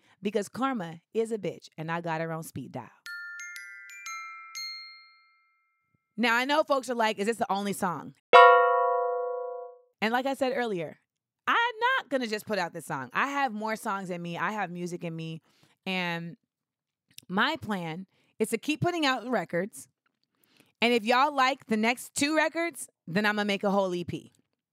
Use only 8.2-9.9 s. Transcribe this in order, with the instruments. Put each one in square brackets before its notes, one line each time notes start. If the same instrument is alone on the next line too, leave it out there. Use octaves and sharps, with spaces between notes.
[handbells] B4 C5 F5 B5 C#6 F6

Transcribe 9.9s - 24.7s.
And like I said earlier, I'm not gonna just put out this song. I have more songs in me. I have music in me. And my plan is to keep putting out records. And if y'all like the next two records, then I'm gonna make a whole EP